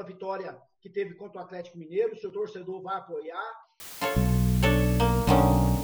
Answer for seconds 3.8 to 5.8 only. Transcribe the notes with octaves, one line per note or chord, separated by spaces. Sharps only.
F4 A4 C#5
B1
D4 A4 C#5
A#3
B1 D3 D#3 C#4